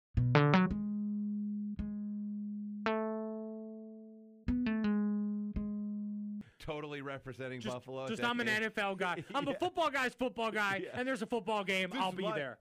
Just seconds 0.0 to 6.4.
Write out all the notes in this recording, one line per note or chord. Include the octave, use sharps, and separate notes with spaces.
B2
D3
F#3
G#3
G#3
A3
B3
A3
G#3
G#3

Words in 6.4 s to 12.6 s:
totally representing Just, Buffalo. just I'm an game. NFL guy. I'm Yeah. a football guy's football guy, Yeah. and there's a football game. This I'll be my- there.